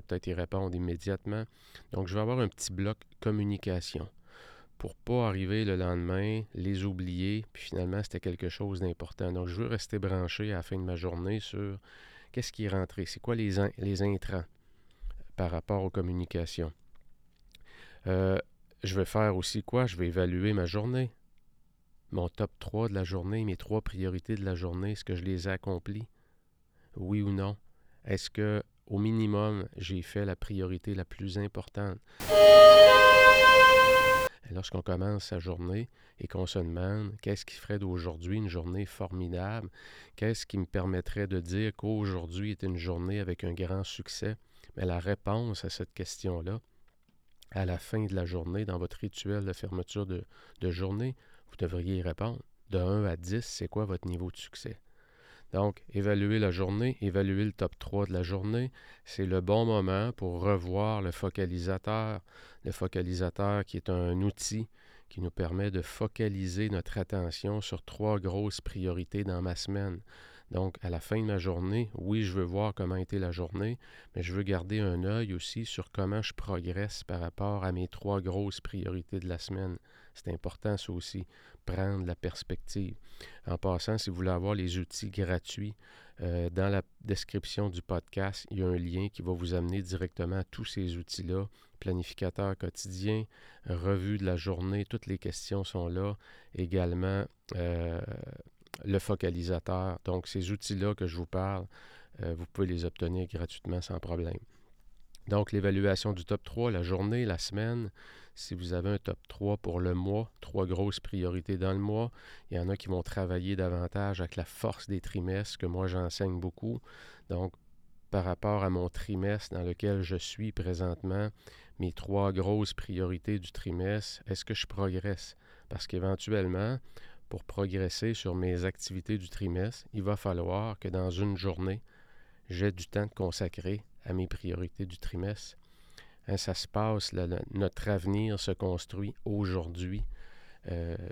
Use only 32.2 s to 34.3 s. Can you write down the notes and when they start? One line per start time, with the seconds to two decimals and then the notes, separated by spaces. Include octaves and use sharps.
32.31 G#4 D#5
32.91 C5